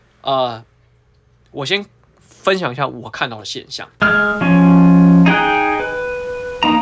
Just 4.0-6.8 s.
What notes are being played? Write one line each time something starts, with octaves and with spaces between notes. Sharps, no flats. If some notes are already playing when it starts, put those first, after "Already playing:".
G#3 F6
F3 C#4
D#4 G#4 G5 F#6
B4
A#3 D#4 A#5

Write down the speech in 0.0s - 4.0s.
呃。我先分享一下我看到的现象。